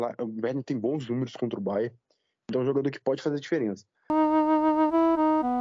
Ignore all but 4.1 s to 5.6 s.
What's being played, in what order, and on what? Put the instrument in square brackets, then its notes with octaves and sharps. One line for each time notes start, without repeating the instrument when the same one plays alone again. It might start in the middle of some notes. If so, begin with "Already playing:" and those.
Already playing: [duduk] D#4
E4
D#4
B3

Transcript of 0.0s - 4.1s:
o Bayern tem bons números contra o Bayern, então é um jogador que pode fazer diferença.